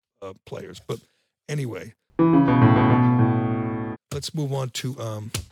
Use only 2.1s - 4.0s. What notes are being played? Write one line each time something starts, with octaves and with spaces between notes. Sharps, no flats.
E3
C#3
B2
A2
B2
B2
A2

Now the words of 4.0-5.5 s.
let's move on to um,